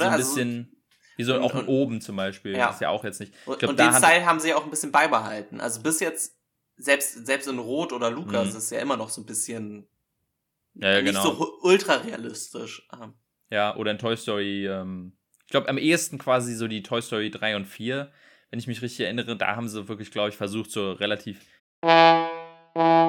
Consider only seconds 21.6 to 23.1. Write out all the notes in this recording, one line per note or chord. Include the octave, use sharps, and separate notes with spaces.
E3
E3